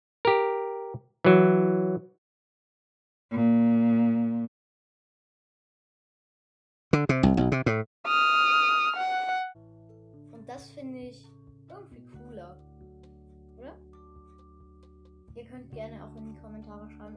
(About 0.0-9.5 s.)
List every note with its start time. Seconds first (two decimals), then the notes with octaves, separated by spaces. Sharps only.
0.25 G4 A#4
1.25 E3 F#3
3.32 A#2
6.93 D3
7.09 C3
7.23 C2
7.37 B1
7.52 C3
7.66 A2
8.07 D#6 F6
8.97 F#5